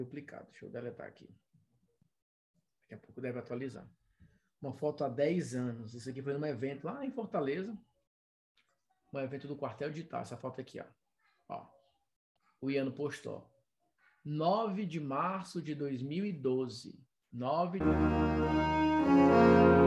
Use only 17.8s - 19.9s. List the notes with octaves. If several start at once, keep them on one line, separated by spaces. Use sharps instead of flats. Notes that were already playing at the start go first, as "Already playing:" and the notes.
Already playing: D#2 D#3 F#3
A#3
D#4
F2 C#3 F3 C#4
A#3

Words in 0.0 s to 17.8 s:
duplicado. Deixa eu deletar aqui. Daqui a pouco deve atualizar. Uma foto há 10 anos. Isso aqui foi num evento lá em Fortaleza. Um evento do quartel digital. Essa foto aqui, ó. ó. O Iano postou. 9 de março de 2012. 9